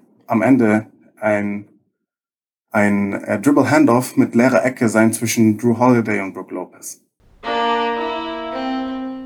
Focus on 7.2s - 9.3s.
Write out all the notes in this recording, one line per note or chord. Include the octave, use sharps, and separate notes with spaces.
A#3 D4
A#3 E4
C4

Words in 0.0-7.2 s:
am Ende ein, ein äh, Dribble Handoff mit leerer Ecke sein zwischen Drew Holiday und Brook Lopez.